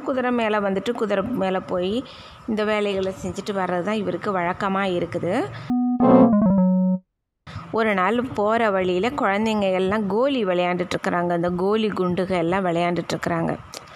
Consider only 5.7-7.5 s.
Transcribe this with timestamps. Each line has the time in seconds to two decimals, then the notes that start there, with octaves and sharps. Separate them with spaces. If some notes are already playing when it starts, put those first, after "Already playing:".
Already playing: B3
6.00 B2 F#3 A3 B3 C4
6.11 B3
6.22 A#3
6.33 G#3
6.41 A3
6.46 F#3
6.50 G3
6.58 F#3